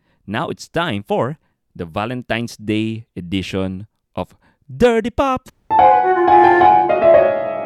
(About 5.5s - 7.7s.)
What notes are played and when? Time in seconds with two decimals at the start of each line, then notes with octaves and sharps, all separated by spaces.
5.71 A5
5.79 C5 F#5 G#5
5.91 B4
6.03 F#4
6.15 F4
6.28 F4 F#5 G#5
6.44 G5 A5
6.60 F#5 G#5
6.77 F4
6.89 F#4 D#5 F5
7.01 F4 D5 E5
7.14 F#4 C#5 D#5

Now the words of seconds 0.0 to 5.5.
now it's time for the Valentine's Day edition of Dirty Pop.